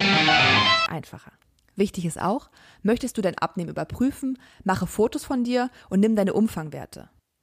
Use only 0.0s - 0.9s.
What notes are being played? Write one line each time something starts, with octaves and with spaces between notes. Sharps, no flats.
G3
D#3
E5 F#5
G2 C3
G#2 C6
E5